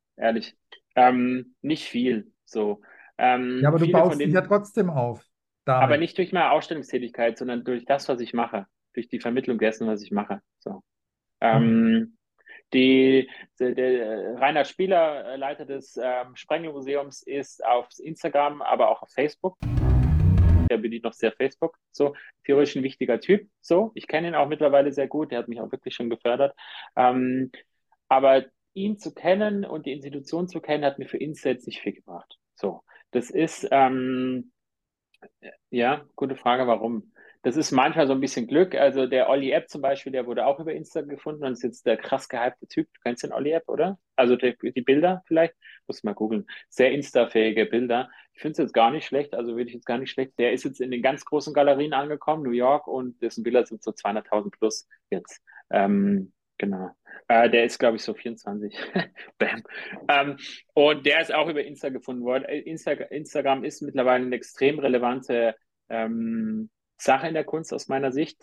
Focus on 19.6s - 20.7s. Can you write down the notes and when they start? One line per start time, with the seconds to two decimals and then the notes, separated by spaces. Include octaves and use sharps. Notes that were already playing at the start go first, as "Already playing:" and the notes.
19.62 A#1
19.77 B1
19.89 D#3
20.03 D#2
20.20 F#2
20.38 E2
20.49 G#2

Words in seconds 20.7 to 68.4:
Der bedient noch sehr Facebook. So theoretisch ein wichtiger Typ. So, ich kenne ihn auch mittlerweile sehr gut. Der hat mich auch wirklich schon gefördert. Ähm, aber ihn zu kennen und die Institution zu kennen, hat mir für Insta jetzt nicht viel gebracht. So, das ist ähm, ja gute Frage, warum das ist manchmal so ein bisschen Glück. Also der Olli App zum Beispiel, der wurde auch über Insta gefunden und ist jetzt der krass gehypte Typ. Du kennst den Olli App, oder? Also die, die Bilder vielleicht? Muss mal googeln. Sehr Insta-fähige Bilder. Ich finde es jetzt gar nicht schlecht, also würde ich jetzt gar nicht schlecht. Der ist jetzt in den ganz großen Galerien angekommen, New York, und dessen Bilder sind so 200.000 plus jetzt. Ähm, Genau. Äh, der ist, glaube ich, so 24. Bam. Ähm, und der ist auch über Insta gefunden worden. Äh, Insta Instagram ist mittlerweile eine extrem relevante ähm, Sache in der Kunst aus meiner Sicht.